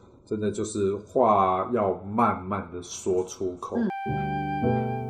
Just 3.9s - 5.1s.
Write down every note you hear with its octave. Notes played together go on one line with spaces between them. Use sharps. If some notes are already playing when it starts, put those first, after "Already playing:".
Already playing: G5
D2 D3 G3
B2 A3 G4 B4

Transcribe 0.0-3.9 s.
真的就是话要慢慢的说出口，嗯。